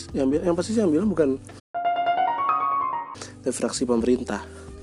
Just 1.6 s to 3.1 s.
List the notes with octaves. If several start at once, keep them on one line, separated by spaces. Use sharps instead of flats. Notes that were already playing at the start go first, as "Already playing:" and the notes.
F5
F5
F5
F5
F#5
A#5
C#6
D#6
C#6
C#6
C6
A#5